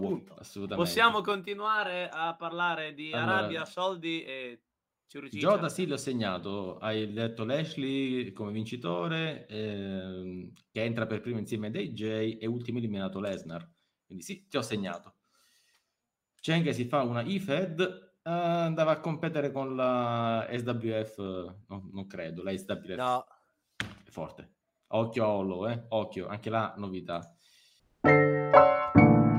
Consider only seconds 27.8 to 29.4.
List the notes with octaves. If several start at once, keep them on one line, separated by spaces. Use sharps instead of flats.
D3 A4 C5 A#6 C7
C#5 D5 F#5 A5 C6 E6
A#1 D3 E3 A3 C#7